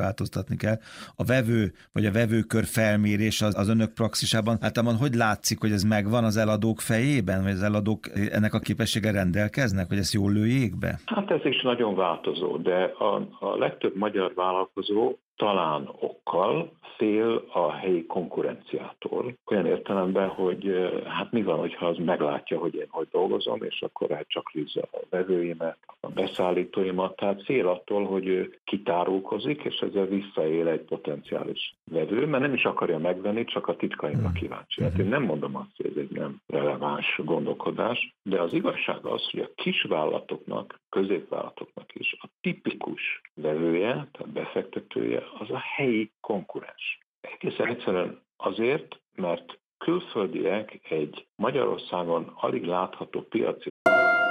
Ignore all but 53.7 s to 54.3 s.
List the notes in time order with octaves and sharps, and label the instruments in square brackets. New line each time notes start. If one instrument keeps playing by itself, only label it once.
[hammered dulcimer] F5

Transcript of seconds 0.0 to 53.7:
változtatni kell. A vevő, vagy a vevőkör felmérés az, az önök praxisában, általában hogy látszik, hogy ez megvan az eladók fejében, vagy az eladók ennek a képessége rendelkeznek, hogy ezt jól lőjék be? Hát ez is nagyon változó, de a, a legtöbb magyar vállalkozó talán okkal fél a helyi konkurenciától. Olyan értelemben, hogy hát mi van, hogyha az meglátja, hogy én hogy dolgozom, és akkor hát csak a vevőimet, a beszállítóimat. Tehát fél attól, hogy ő kitárulkozik, és ezzel visszaél egy potenciális vevő, mert nem is akarja megvenni, csak a titkaimra hmm. kíváncsi. Hát én nem mondom azt, hogy ez egy nem releváns gondolkodás, de az igazság az, hogy a kisvállalatoknak, középvállalatoknak is a tipikus vevője, tehát befektetője az a helyi konkurens. Egészen egyszerűen azért, mert külföldiek egy Magyarországon alig látható piaci